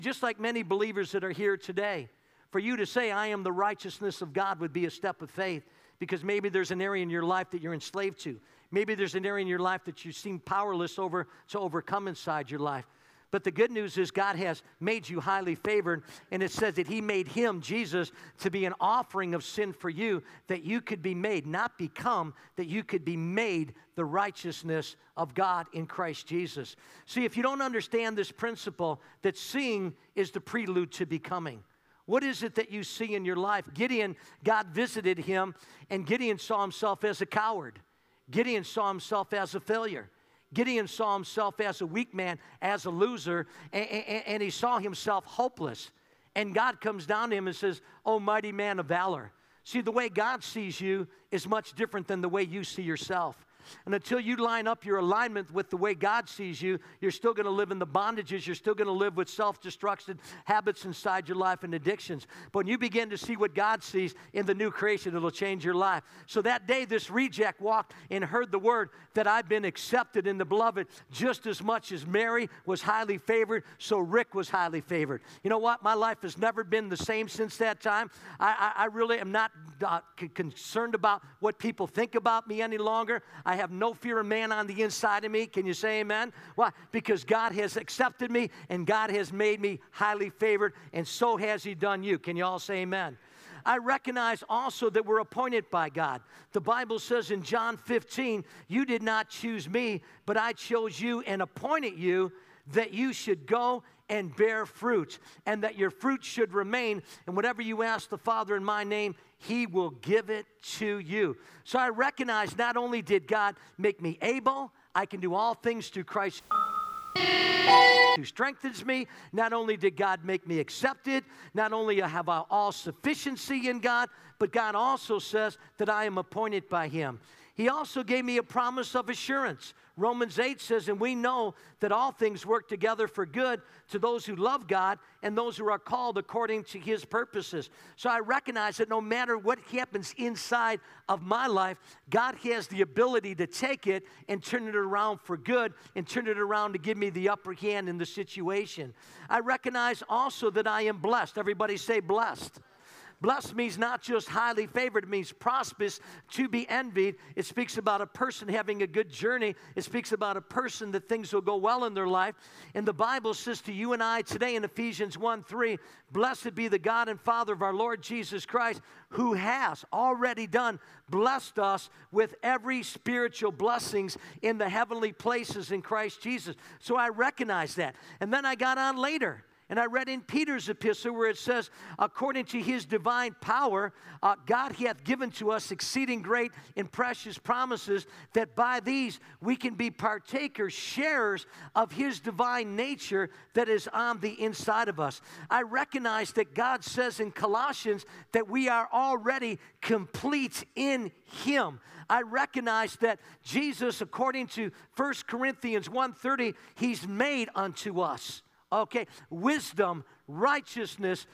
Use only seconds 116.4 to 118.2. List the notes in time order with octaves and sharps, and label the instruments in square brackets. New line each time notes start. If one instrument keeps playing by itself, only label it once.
[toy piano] D#6 E6
[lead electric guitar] F4 F#4
[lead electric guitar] B4 [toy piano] F#5 G5 [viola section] B5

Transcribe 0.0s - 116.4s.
just like many believers that are here today, for you to say, I am the righteousness of God, would be a step of faith because maybe there's an area in your life that you're enslaved to. Maybe there's an area in your life that you seem powerless over to overcome inside your life. But the good news is God has made you highly favored, and it says that He made Him, Jesus, to be an offering of sin for you, that you could be made, not become, that you could be made the righteousness of God in Christ Jesus. See, if you don't understand this principle, that seeing is the prelude to becoming. What is it that you see in your life? Gideon, God visited him, and Gideon saw himself as a coward. Gideon saw himself as a failure. Gideon saw himself as a weak man, as a loser, and, and, and, he saw himself hopeless. And God comes down to him and says, Oh, mighty man of valor. See, the way God sees you is much different than the way you see yourself. And until you line up your alignment with the way God sees you, you're still going to live in the bondages. You're still going to live with self destruction habits inside your life and addictions. But when you begin to see what God sees in the new creation, it'll change your life. So that day, this reject walked and heard the word that I've been accepted in the beloved just as much as Mary was highly favored, so Rick was highly favored. You know what? My life has never been the same since that time. I, I, I really am not uh, concerned about what people think about me any longer. I have no fear of man on the inside of me. Can you say amen? Why? Because God has accepted me and God has made me highly favored, and so has He done you. Can you all say amen? I recognize also that we're appointed by God. The Bible says in John 15, You did not choose me, but I chose you and appointed you that you should go and bear fruit, and that your fruit should remain. And whatever you ask the Father in my name, he will give it to you. So I recognize not only did God make me able, I can do all things through Christ